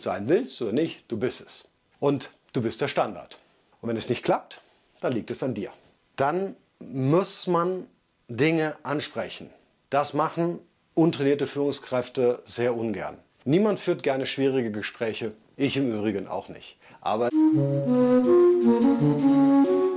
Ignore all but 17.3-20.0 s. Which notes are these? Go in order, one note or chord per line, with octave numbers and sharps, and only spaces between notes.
D#4
C#3
B3
F4
A#3
C#4
D3
C#4
F#4